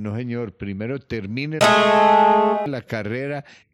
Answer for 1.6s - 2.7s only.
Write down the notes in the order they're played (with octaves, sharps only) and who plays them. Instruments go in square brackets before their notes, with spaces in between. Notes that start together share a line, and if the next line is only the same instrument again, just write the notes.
[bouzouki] G#3 A3 G#4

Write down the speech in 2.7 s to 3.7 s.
la carrera